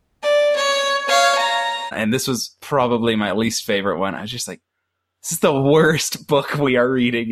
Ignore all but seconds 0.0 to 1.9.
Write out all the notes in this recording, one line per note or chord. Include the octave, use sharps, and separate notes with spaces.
D5
C#5
C#5 F5
A#5